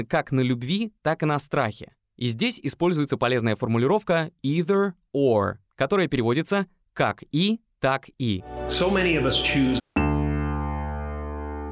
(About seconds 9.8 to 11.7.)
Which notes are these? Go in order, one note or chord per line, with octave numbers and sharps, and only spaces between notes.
D2 E7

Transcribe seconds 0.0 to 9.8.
как на любви, так и на страхе. И здесь используется полезная формулировка either or, которая переводится как и, так и. So many of us choose